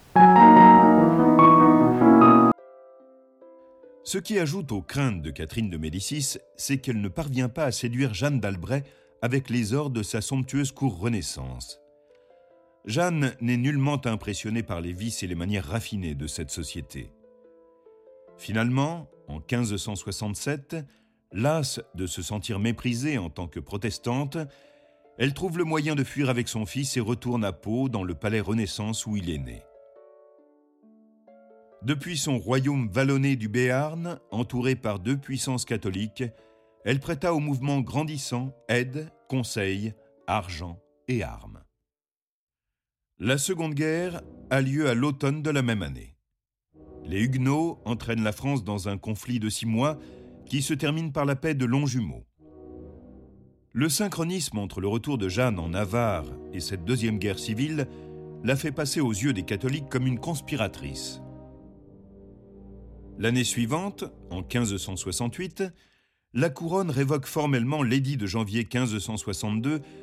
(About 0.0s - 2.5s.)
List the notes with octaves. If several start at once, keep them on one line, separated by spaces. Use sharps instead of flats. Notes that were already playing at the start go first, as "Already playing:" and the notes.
F#3 G#5
A#3 D#4 A#5
F#3 A#5
A#3 D#4
E3
B3 D#4
E3 C#6
B3 D#4
B2
A#3 C#4 E4
B2 D#6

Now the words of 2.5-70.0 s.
Ce qui ajoute aux craintes de Catherine de Médicis, c'est qu'elle ne parvient pas à séduire Jeanne d'Albret avec les ors de sa somptueuse cour Renaissance. Jeanne n'est nullement impressionnée par les vices et les manières raffinées de cette société. Finalement, en 1567, lasse de se sentir méprisée en tant que protestante, elle trouve le moyen de fuir avec son fils et retourne à Pau, dans le palais Renaissance où il est né. Depuis son royaume vallonné du Béarn, entouré par deux puissances catholiques, elle prêta au mouvement grandissant aide, conseil, argent et armes. La Seconde Guerre a lieu à l'automne de la même année. Les Huguenots entraînent la France dans un conflit de six mois qui se termine par la paix de Longjumeau. Le synchronisme entre le retour de Jeanne en Navarre et cette deuxième guerre civile l'a fait passer aux yeux des catholiques comme une conspiratrice. L'année suivante, en 1568, la couronne révoque formellement l'édit de janvier 1562